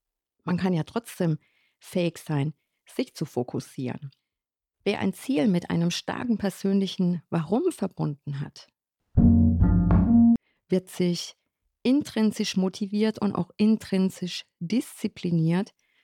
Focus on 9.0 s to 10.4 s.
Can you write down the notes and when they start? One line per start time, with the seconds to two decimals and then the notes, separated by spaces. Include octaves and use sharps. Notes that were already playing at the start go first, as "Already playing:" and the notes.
9.17 F2 D3 F#3 A#3
9.60 G#1 G2 C3 F3
9.94 F#2 G#3
10.07 A#3